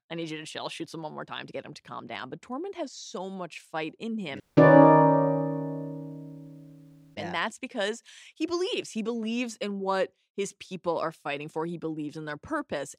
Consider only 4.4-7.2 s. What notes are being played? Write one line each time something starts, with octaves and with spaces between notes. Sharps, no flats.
D#3 C#4 D#4 F#4 B4 D5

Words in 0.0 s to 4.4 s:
I need you to chill. Shoots him one more time to get him to calm down. But Tormund has so much fight in him.